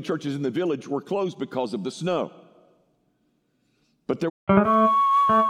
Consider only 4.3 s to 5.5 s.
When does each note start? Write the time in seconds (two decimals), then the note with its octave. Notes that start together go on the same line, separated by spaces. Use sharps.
4.49 G3
4.57 G#3
4.65 A3 C#6
5.29 A3